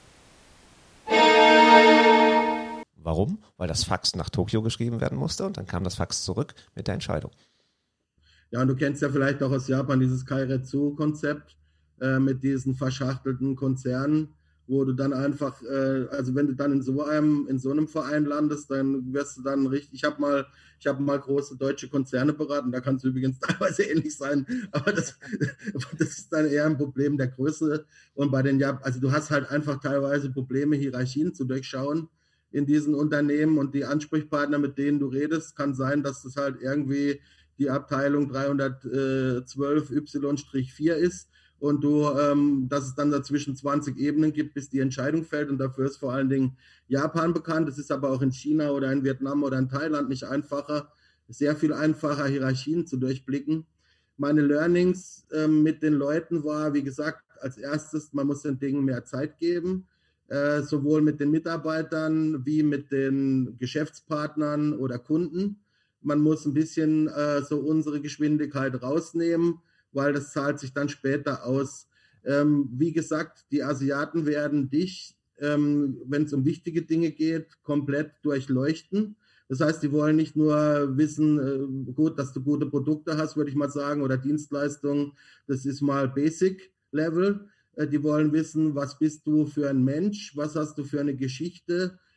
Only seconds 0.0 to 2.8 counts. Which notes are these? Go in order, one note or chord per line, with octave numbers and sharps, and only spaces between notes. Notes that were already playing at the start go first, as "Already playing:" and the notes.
A#3 D#4 A4